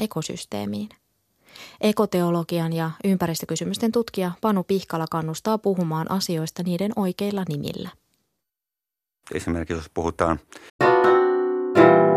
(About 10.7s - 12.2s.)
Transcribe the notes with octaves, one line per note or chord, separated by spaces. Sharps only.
B3 D4 F4 F#4
C4 F#4
A#2 E3 G3 F4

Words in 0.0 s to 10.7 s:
ekosysteemiin– Ekoteologian ja ympäristökysymysten tutkija Panu Pihkala kannustaa puhumaan asioista niiden oikeilla nimillä. Esimerkiksi jos puhutaan